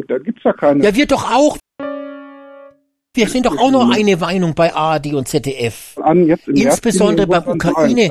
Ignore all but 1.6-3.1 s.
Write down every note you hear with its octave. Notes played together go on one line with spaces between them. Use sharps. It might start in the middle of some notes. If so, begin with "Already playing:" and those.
C#4 D5